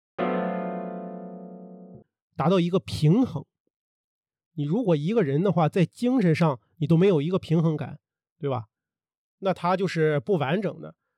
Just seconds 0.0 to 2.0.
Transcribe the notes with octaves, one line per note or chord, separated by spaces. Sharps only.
F3 F#3 A3 B3 D4 F4